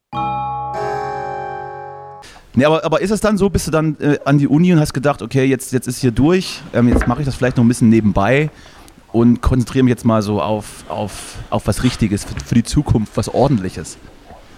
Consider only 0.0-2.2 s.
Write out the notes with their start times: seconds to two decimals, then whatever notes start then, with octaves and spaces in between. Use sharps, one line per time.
0.13 C2 G#5 C#6 E6
0.74 F#2 C#3 G5